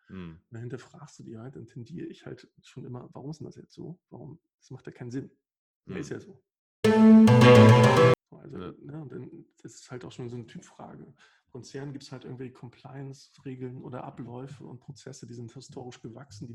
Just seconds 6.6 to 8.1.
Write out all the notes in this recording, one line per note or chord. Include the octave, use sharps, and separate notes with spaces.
A3
B2
B2
A2
B2
C3
E3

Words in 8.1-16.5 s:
Also, ja. Ne, und dann, das ist halt auch schon so eine Typfrage. Konzernen gibt es halt irgendwelche Compliance-Regeln oder Abläufe und Prozesse, die sind historisch gewachsen, die